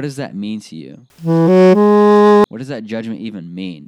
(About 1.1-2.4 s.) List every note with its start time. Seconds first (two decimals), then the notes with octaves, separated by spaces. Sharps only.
1.21 E3
1.48 F#3
1.75 G#3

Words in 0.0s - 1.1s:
does that mean to you?